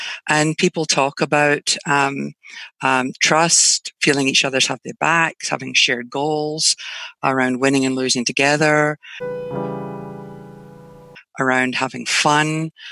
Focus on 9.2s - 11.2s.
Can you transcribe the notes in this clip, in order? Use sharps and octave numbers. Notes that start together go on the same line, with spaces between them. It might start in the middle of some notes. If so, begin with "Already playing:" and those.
Already playing: C#3 E3 G3 B4
C#3 E3 G3